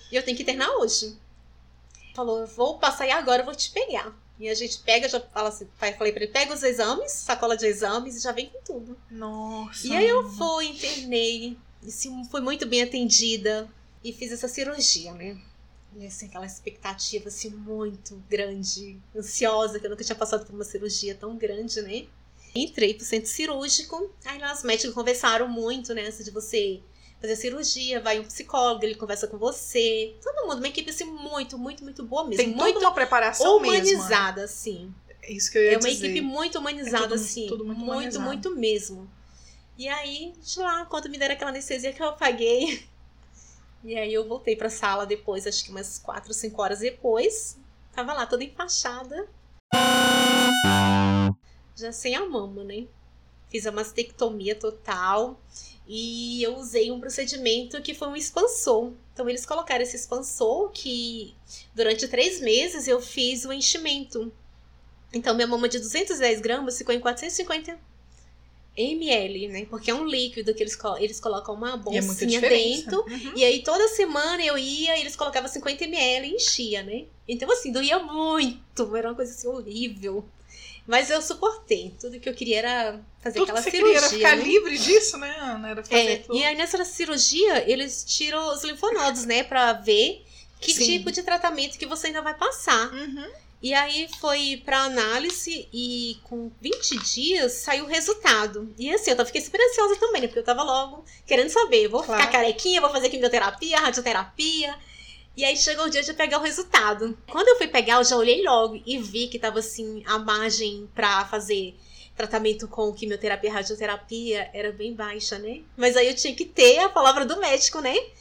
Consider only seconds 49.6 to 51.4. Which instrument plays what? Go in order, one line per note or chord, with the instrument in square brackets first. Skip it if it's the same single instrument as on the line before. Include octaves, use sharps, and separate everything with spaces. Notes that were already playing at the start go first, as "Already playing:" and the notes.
[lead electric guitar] B3 C5 [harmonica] F#5
[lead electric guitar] G2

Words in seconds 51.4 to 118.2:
já sem a mama, né? Fiz a mastectomia total. E eu usei um procedimento que foi um expansor. Então eles colocaram esse expansor que durante três meses eu fiz o enchimento. Então minha mama de 210 gramas ficou em 450 ml, né? Porque é um líquido que eles, eles colocam uma E é bolsinha diferença. dentro. Uhum. E aí toda semana eu ia e eles colocavam 50 ml e enchia, né? Então assim, doía muito, era uma coisa assim horrível. Mas eu suportei. Tudo que eu queria era fazer Tudo que aquela você cirurgia. queria era ficar né? livre disso, né, Ana? Era fazer É, tudo. e aí nessa cirurgia, eles tiram os linfonodos, né? Pra ver que Sim. tipo de tratamento que você ainda vai passar. Uhum. E aí foi pra análise e com 20 dias saiu o resultado. E assim, eu fiquei super ansiosa também, né? Porque eu tava logo querendo saber. Vou Claro. ficar carequinha, vou fazer quimioterapia, radioterapia. E aí chegou o dia de pegar o resultado. Quando eu fui pegar, eu já olhei logo e vi que tava assim, a margem pra fazer tratamento com quimioterapia e radioterapia era bem baixa, né? Mas aí eu tinha que ter a palavra do médico, né?